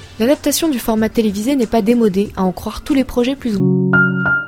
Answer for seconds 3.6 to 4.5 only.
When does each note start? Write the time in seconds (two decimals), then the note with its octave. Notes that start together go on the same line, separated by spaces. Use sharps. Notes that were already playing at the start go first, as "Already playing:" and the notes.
Already playing: C#3 F#3
3.93 F6
4.26 F6